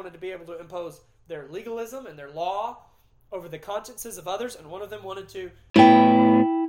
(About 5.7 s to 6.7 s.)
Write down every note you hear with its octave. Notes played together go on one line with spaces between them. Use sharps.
A2 B3 E4 G5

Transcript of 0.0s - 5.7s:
wanted to be able to impose their legalism and their law over the consciences of others, and one of them wanted to